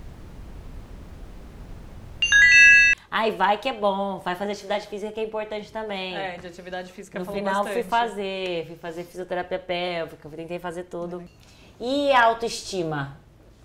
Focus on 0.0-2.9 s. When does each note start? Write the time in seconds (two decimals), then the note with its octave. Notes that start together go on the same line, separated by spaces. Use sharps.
2.22 F7
2.32 G#6
2.42 B6
2.52 E7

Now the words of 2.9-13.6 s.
Ai, vai que é bom, vai fazer atividade física que é importante também. É, de atividade física no falou final bastante. fui fazer, fui fazer fisioterapia pélvica, eu tentei fazer tudo. E a autoestima